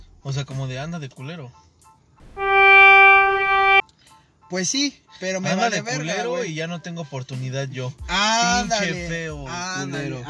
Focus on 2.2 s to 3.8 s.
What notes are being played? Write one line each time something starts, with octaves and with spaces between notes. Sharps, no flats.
G4
G4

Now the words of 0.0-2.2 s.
O sea, como de anda de culero.